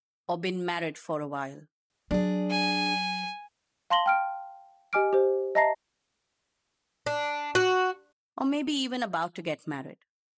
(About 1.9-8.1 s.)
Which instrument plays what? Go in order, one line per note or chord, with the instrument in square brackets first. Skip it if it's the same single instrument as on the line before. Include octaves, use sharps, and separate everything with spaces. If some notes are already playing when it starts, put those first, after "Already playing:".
[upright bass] F#3 [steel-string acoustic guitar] D4 G#4
[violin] G#5
[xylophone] F5 A5 C6 A#6 F#7 G7
G5 F6 D7
G4 D#5 G#5 D6 F6 D7
G4 C5
D#5 E5 A5 A#5 A#6 C7
[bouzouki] D4
F#4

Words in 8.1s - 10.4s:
or maybe even about to get married.